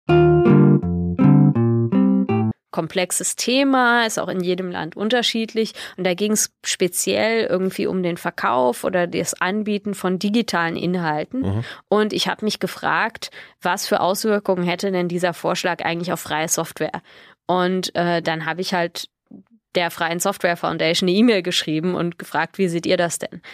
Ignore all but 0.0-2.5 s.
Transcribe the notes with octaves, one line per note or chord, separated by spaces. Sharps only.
D#2 F4
D3 G3 A#3
F2
D3 G3 C4
A#2
G3 C4
A2 G4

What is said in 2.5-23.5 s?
komplexes Thema, ist auch in jedem Land unterschiedlich. Und da ging es speziell irgendwie um den Verkauf oder das Anbieten von digitalen Inhalten. Mhm. Und ich habe mich gefragt, was für Auswirkungen hätte denn dieser Vorschlag eigentlich auf freie Software? Und äh, dann habe ich halt der Freien Software Foundation eine E-Mail geschrieben und gefragt, wie seht ihr das denn?